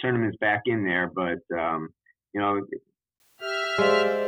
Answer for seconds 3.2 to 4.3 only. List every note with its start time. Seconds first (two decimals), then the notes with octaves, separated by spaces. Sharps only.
3.40 G4 E5 F6
3.78 G#3 G4 C5 D5 F5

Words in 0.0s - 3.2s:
tournaments back in there, but um, you know,